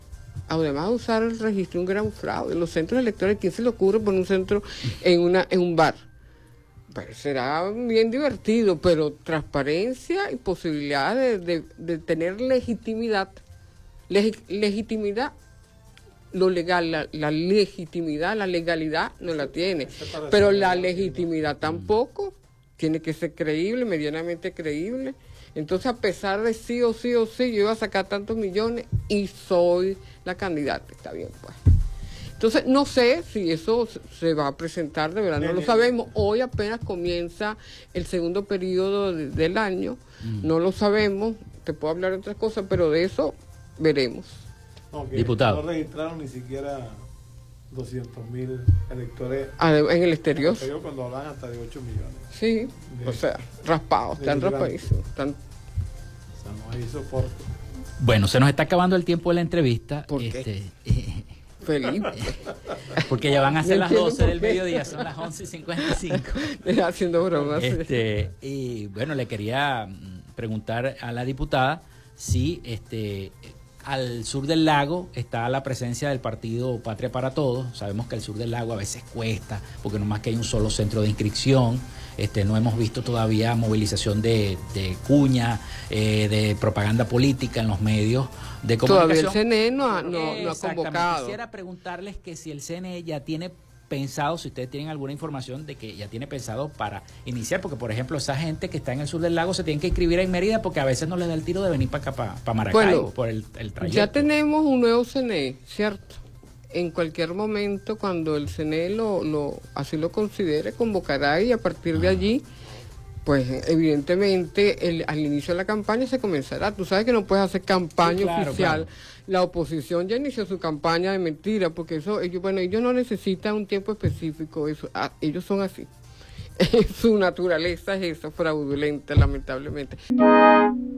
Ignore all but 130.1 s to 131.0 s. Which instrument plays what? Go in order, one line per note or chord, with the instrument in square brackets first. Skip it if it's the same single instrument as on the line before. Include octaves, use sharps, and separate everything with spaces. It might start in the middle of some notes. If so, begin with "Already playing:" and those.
Already playing: [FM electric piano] B3 C#4
[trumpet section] G#3 D#4 G#4 D#5 [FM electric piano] B3